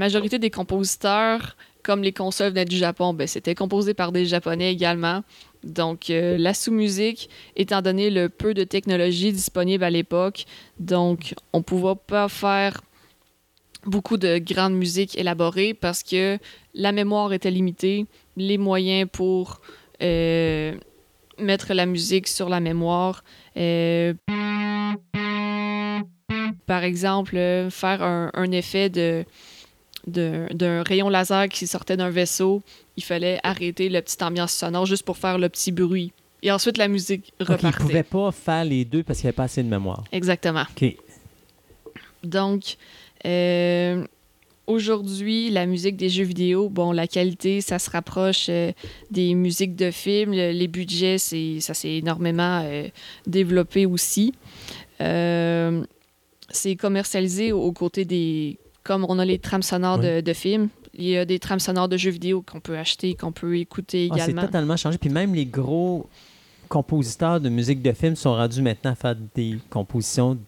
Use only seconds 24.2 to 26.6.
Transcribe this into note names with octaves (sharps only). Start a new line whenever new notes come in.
G#3
G#3
A3